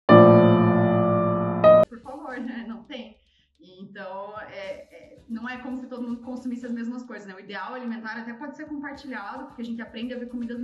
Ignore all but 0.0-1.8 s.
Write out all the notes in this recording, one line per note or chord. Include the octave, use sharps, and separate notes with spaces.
A#1 A2 F3 D5
D#5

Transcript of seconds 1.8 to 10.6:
por favor, né? Não tem. Então, é, é, não é como se todo mundo consumisse as mesmas coisas, né? O ideal alimentar até pode ser compartilhado, porque a gente aprende a ver comida do